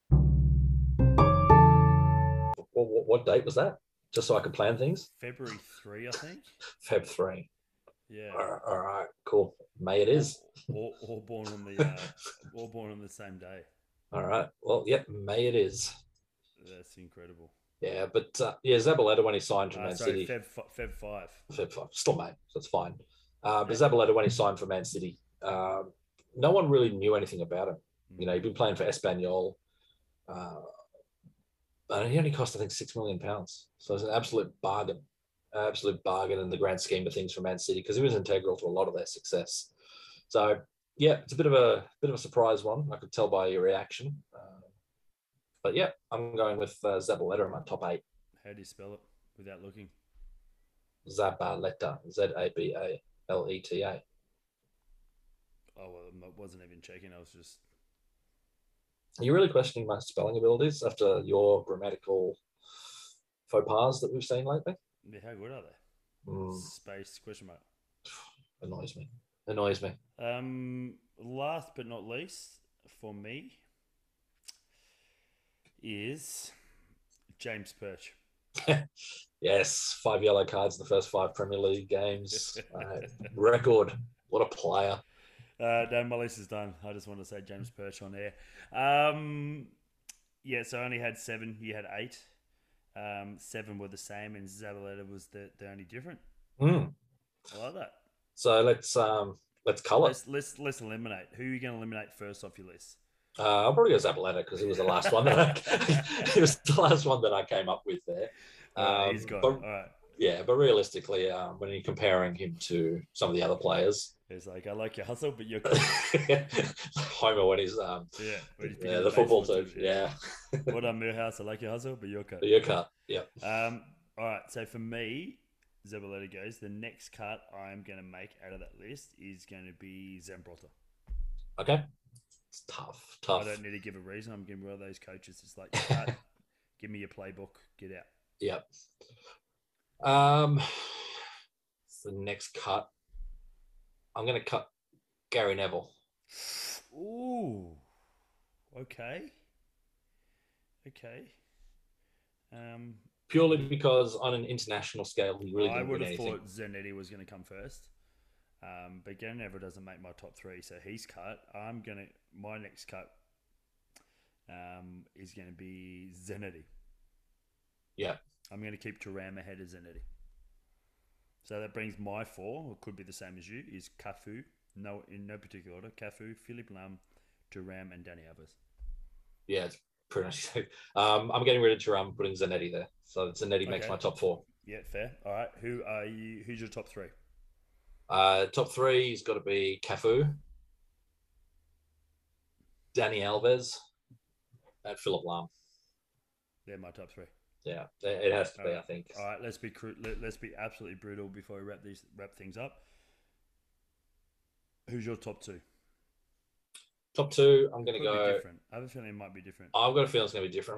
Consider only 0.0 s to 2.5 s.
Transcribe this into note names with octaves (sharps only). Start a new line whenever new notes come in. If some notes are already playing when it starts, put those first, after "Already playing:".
C2 D3 F#3
B1 C3 C5
F1 D#3 C#5 D6
E2 C#3 E3 A4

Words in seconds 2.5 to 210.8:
What, what, what date was that? Just so I could plan things. February three, I think. Feb three. Yeah. All right, all right, cool. May it is. All, all born on the uh, all born on the same day. All right. Well, yep, May it is. That's incredible. Yeah, but uh, yeah, Zabaleta when he signed for Uh, Man sorry, City, Feb Feb five. Feb five, still May, so it's fine. Uh, but Zabaleta when he signed for Man City, um, no one really knew anything about him. You know, he'd been playing for Espanyol, uh, and he only cost I think six million pounds. So it's an absolute bargain, absolute bargain in the grand scheme of things for Man City because he was integral to a lot of their success. So yeah, it's a bit of a bit of a surprise one. I could tell by your reaction. Uh, but yeah, I'm going with uh, Zabaleta in my top eight. How do you spell it without looking? Zabaleta, Z A B A L E T A. Oh, well, I wasn't even checking. I was just. Are you really questioning my spelling abilities after your grammatical faux pas that we've seen lately? Yeah, how good are they? Mm, Space question mark. annoys me. Annoys me. Um, last but not least, for me, is James Perch. Yes, five yellow cards in the first five Premier League games. Uh, record. What a player. Uh, no, my list is done. I just want to say James Perch on air. Um, yeah, so I only had seven. You had eight. Um, seven were the same, and Zabaleta was the, the only different. Mm. I like that. So let's um let's colour. Let's let's let's eliminate. Who are you going to eliminate first off your list? Uh, I'll probably go Zabaleta because he was the last one that I, he was the last one that I came up with there. Um, he's gone. but- All right. Yeah, but realistically, um, when you're comparing him to some of the other players, It's like I like your hustle, but you're Homer when he's um, yeah. yeah, the football team, yeah, What up, Milhouse? I like your hustle, but you're cut. your cut, yeah. Um, all right. So for me, Zabaleta goes. The next cut I'm going to make out of that list is going to be Zambrotta. Okay, it's tough, Tough. I don't need to give a reason. I'm giving one of those coaches. It's like, cut, give me your playbook, get out. Yep. Um, the next cut, I'm going to cut Gary Neville. Ooh. Okay. Okay. Um, Purely because on an international scale, he really I would have anything. thought Zanetti was going to come first. Um, but Gary Neville doesn't make my top three, so he's cut. I'm gonna my next cut um, is going to be Zanetti. Yeah. I'm going to keep Thuram ahead of Zanetti. So that brings my four, or could be the same as you, is Cafu, no in no particular order, Cafu, Philipp Lahm, Thuram, and Dani Alves. Yeah, it's pretty much. Um, I'm getting rid of Thuram, putting Zanetti there. So Zanetti makes my top four. Yeah, fair. All right, who are you? Who's your top three? Uh, top three has got to be Cafu, Dani Alves, and Philipp Lahm. They're my top three. Yeah, it has to be. I think. All right, let's be cru- let, let's be absolutely brutal before we wrap these wrap things up. Who's your top two? Top two, I'm going to go. different. I have a feeling it might be different. I've got a feeling it's going to be different.